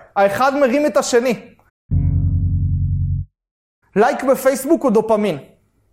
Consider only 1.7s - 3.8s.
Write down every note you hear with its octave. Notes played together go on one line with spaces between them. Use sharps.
F#1 E2 C#3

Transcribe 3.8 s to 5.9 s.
לייק בפייסבוק הוא דופמין.